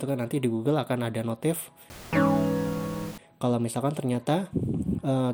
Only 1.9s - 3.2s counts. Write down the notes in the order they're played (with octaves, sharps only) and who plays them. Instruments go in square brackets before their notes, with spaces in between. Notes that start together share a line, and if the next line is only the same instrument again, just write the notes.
[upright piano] G#2 C#4 [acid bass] E3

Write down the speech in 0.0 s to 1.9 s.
kan. Nanti di Google akan ada notif